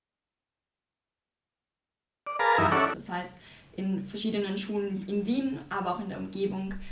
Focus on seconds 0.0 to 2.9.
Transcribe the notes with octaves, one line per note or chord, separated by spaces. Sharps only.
D5
G#4 A#4 B4 F5 A5 A#5
G2 E3 D#4 E4
C#4 E4 A4 D5 F#5 C#6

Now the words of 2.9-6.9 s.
Das heißt, in verschiedenen Schulen in Wien, aber auch in der Umgebung